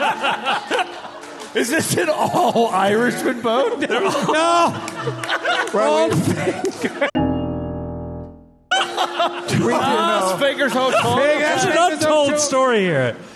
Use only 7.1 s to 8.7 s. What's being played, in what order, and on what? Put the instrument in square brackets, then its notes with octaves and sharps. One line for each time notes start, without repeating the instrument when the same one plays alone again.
[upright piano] E1 G#5 F7 [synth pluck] C4 D#4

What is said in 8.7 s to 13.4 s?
we Ah, know. Fingers Hotel. There's an untold story here